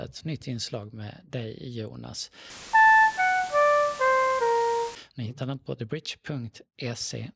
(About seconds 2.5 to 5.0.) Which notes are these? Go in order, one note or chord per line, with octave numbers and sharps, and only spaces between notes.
A5
F#5
D5
C5
A#4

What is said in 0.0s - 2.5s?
Ett nytt inslag med dig Jonas.